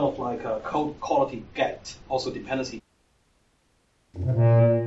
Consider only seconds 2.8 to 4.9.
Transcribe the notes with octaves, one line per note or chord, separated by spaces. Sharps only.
F#2
C3
A#2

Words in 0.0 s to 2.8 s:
of like a code quality gate, also dependency